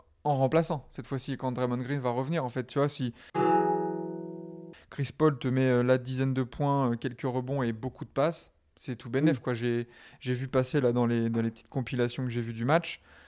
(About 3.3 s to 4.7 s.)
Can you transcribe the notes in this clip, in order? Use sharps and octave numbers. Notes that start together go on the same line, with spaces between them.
E3 F#3 G#4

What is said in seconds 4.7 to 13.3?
Chris Paul te met euh, la dizaine de points, euh, quelques rebonds et beaucoup de passes, c'est tout bénef. Quoi. J'ai j'ai vu passer là dans les, dans les petites compilations que j'ai vues du match.